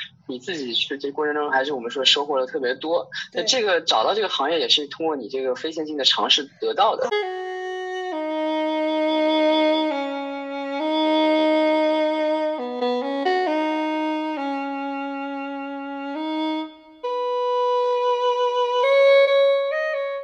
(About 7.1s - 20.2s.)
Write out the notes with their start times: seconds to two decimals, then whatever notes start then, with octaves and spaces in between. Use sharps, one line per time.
7.11 G#4
7.22 F#4
8.12 D#4
9.91 C#4
10.79 D#4
12.59 B3
12.81 B3
13.02 C#4
13.25 F#4
13.47 D#4
14.37 C#4
16.15 D#4
17.04 B4
18.83 C#5
19.27 C#5
19.72 D#5
19.94 C#5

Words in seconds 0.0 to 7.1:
你自己去这过程中，还是我们说收获了特别多。那这个找到这个行业也是通过你这个非线性的尝试得到的。